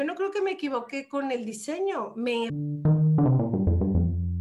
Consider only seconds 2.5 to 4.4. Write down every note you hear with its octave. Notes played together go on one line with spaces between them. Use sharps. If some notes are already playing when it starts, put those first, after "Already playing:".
Already playing: D3
D#3
D3
C3
A#2
G2
F2
G2
F2